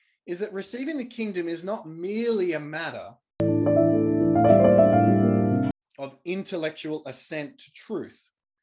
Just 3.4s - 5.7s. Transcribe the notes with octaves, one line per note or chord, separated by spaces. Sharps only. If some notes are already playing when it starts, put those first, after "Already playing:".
Already playing: A2 E3 A3 D5
D4
E3 D5
E3 E5
A3
D4
E3
A2 F5
D5
G3 E5
C5
A#3 D5
D4 E5
A2 F5
G3
A#3
D4
C3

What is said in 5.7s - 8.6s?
of intellectual assent to truth.